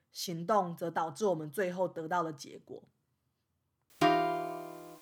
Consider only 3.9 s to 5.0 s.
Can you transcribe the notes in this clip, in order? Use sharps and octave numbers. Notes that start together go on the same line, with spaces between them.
E3 D#4 F4 G4